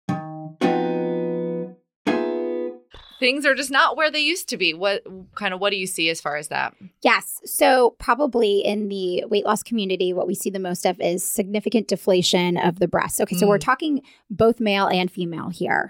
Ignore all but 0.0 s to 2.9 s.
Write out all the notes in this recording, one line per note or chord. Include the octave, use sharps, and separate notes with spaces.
D#3
F3 B3 C4 D#4 F4 F#4
A#3 B3 D#4 F4 G#4 E5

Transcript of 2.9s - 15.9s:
things are just not where they used to be. What kind of what do you see as far as that? Yes. So, probably in the weight loss community, what we see the most of is significant deflation of the breasts. Okay. So, we're Mm. talking both male and female here.